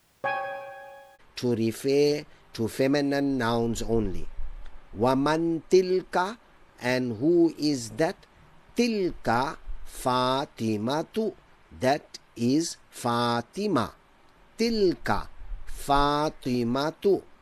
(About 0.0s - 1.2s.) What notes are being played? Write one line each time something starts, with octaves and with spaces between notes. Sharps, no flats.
C#5 G5 G#5